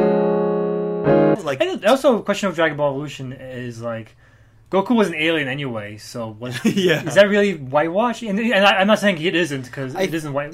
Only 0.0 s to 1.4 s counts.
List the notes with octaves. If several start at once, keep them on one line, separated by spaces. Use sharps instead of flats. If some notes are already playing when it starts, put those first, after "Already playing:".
Already playing: F3 G#3 C#4 F#4
D#3 G#3 C#4 F4